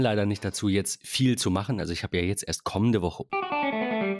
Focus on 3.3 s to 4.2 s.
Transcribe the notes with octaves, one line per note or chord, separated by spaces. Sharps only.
G4
F#4
D4
C#4
A3
B3
A3
G3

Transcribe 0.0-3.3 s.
leider nicht dazu, jetzt viel zu machen. Also ich habe ja jetzt erst kommende Woche